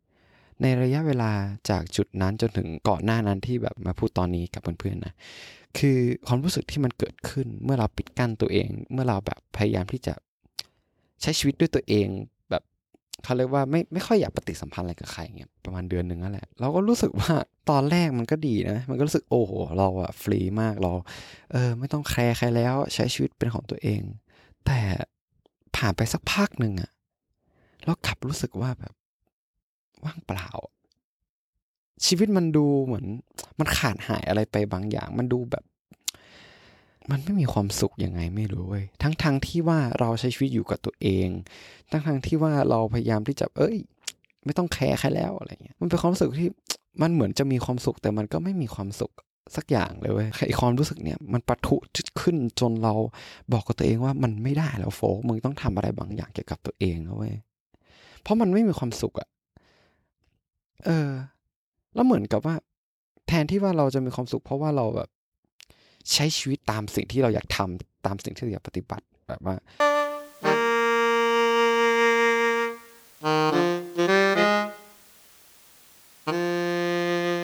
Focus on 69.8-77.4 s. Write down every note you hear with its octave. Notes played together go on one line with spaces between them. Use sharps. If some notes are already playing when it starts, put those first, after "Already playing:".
Already playing: D4
D#3 G3 A#3
D#3
D3 F3
F3
G3
F3 G#3
D#3
F3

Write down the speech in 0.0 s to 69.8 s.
ในระยะเวลาจากจุดนั้นจนถึงก่อนหน้านั้นที่แบบมาพูดตอนนี้กับเพื่อนๆนะคือความรู้สึกที่มันเกิดขึ้นเมื่อเราปิดกั้นตัวเอง เมื่อเราแบบพยายามที่จะใช้ชีวิตด้วยตัวเองเขาเรียกว่าไม่ไม่ค่อยอยากปฏิสัมพันธ์อะไรกับใครเงี้ยประมาณเดือนหนึ่งนั่นแหละเราก็รู้สึกว่าตอนแรกมันก็ดีนะ มันก็รู้สึกโอ้โหเราอะฟรีมากเราเออไม่ต้องแคร์ใครแล้วใช้ชีวิตเป็นของตัวเองแต่ผ่านไปสักพักหนึ่งอะเรากลับรู้สึกว่าแบบว่างเปล่าชีวิตมันดูเหมือนมันขาดหายอะไรไปบางอย่าง มันดูแบบมันไม่มีความสุขยังไงไม่รู้เว้ยทั้งทงที่ว่าเราใช้ชีวิตอยู่กับตัวเองทั้งทงที่ว่าเราพยายามที่จะเอ้ยไม่ต้องแคร์ใครแล้วอะไรเงี้ยมันเป็นความรู้สึกที่มันเหมือนจะมีความสุขแต่มันก็ไม่มีความสุขสักอย่างเลยเว้ยไอความรู้สึกเนี่ยมันปะทุขึ้นจนเราบอกกับตัวเองว่ามันไม่ได้แล้วโฟกมึงต้องทำอะไรบางอย่างเกี่ยวกับตัวเองนะเว้ยเพราะมันไม่มีความสุขอะเออแล้วเหมือนกับว่าแทนที่ว่าเราจะมีความสุข เพราะว่าเราแบบใช้ชีวิตตามสิ่งที่เราอยากทำตามสิ่งที่เราอยากปฏิบัติแบบว่า